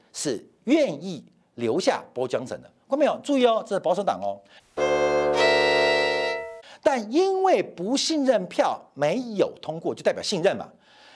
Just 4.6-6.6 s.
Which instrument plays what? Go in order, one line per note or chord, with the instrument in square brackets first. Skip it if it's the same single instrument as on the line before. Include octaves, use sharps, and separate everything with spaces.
[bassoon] D2 [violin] C5
[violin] A#4 E5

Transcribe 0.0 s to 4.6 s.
是愿意留下波江省的，看到没有？注意哦，这是保守党哦。